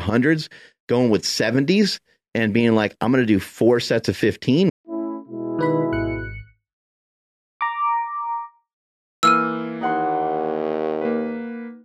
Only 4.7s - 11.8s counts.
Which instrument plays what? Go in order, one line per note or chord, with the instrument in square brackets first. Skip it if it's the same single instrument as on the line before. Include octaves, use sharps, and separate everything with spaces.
[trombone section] A3 C#4 E4
B2 G#3 E4
[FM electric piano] D#3 B4 B5
G#1 F#6 C#7
A#5 D6
[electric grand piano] E3 A#3 F4 [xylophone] E6 F6 D#7
[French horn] D#2 [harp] D#4 F#5 C6
[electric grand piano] A#3 B4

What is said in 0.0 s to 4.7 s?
hundreds, going with seventies and being like, I'm going to do four sets of 15